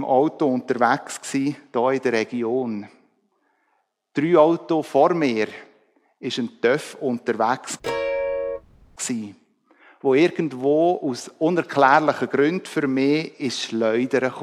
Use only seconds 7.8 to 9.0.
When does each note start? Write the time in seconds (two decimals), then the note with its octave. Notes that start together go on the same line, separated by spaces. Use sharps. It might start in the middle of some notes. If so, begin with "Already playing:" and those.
7.84 E4 A#4 C#5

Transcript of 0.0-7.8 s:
Auto unterwegs hier in der Region. Drei Autos vor mir ist ein Töff unterwegs